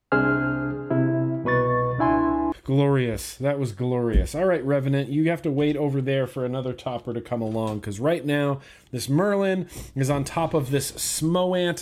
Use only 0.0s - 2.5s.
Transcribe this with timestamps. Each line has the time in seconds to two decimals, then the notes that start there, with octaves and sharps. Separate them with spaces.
0.12 C2 C3 D4 G#4 C5 F6
0.90 C3 E4
1.44 C2 B2 B4 C#6 A6
1.98 C#2 D4 E4 G#5 C6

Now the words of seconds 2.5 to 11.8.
Glorious. That was glorious. All right, Revenant, you have to wait over there for another topper to come along because right now this Merlin is on top of this Smoant.